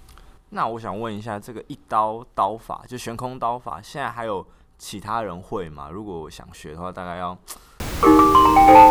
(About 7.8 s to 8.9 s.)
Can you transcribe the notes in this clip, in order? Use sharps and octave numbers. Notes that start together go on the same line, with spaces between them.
D#4 G4 A#4 D6
D6
C6
A#5
G5
D#4 A4 C5 G5
A5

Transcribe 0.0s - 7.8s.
那我想问一下，这个一刀刀法就悬空刀法，现在还有其他人会吗？如果我想学的话，大概要